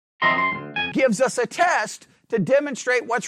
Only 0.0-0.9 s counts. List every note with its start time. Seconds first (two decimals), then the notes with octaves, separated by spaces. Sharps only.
0.22 F3 C4 D#5 E5 A#5 C6
0.34 F#2 C6
0.52 D2 G2
0.76 F2 G#5